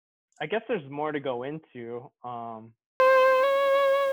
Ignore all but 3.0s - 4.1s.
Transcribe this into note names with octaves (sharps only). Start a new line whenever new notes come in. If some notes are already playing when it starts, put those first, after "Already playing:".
Already playing: C5
C#5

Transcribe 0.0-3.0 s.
I guess there's more to go into um,